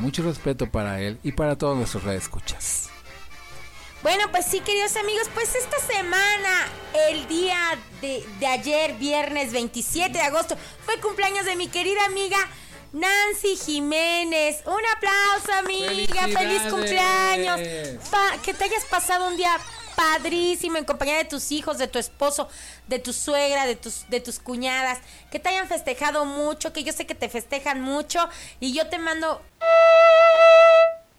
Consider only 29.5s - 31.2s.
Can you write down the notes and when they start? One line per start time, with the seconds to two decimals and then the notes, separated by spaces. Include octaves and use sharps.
29.64 E5
30.38 E5